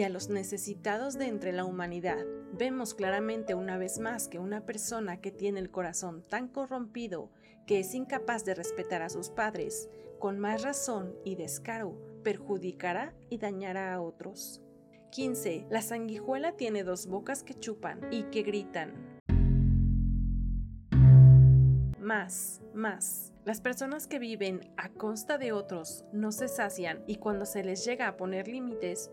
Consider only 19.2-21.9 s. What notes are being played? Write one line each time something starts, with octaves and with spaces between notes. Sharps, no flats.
F1
C2